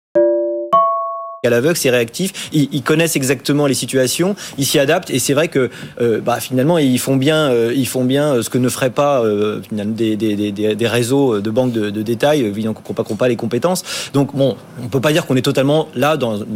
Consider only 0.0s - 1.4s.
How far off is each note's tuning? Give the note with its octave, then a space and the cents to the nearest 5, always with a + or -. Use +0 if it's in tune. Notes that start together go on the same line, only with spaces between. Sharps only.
F4 -25 D5 +0
E5 +30 C#6 +0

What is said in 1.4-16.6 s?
à l'aveugle. C'est réactif. Ils, ils, connaissent exactement les situations, ils s'y adaptent et c'est vrai que finalement ils font bien, ils font bien ce que ne ferait pas des, des, des, des, réseaux de banques de, de détail évidemment qu'on pas, pas les compétences. Donc bon, on peut pas dire qu'on est totalement là dans